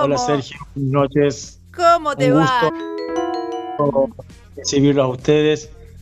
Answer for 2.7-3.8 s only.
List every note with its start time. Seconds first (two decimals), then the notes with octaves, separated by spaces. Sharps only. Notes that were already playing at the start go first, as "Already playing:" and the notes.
Already playing: E4
2.80 G#4
2.98 B4
3.08 E4
3.16 F4 F#5
3.34 A#4
3.52 F#5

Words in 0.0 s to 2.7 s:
Hola Sergio, buenas noches. ¿Cómo te Un va?